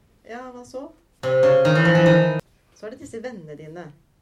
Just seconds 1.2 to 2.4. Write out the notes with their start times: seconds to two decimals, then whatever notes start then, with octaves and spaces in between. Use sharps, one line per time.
1.23 C3
1.43 C#3
1.65 D#3
1.75 E3
1.85 F3
1.95 E3
2.06 D#3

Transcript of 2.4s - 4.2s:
Så er det disse vennene dine.